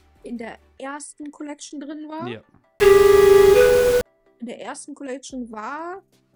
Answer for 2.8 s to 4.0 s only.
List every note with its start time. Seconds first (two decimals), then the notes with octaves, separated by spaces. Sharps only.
2.81 G4 G#4
3.55 B4